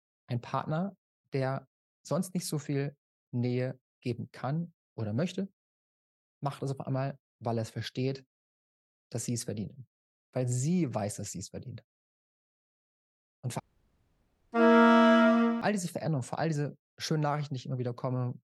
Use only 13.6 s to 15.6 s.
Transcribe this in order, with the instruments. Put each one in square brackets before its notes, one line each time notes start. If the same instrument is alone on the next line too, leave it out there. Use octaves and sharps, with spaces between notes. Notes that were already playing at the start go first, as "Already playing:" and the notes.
[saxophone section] A#3 [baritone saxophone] E4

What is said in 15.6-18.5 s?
all diese Veränderungen, für all diese schönen Nachrichten, die ich immer wieder komme,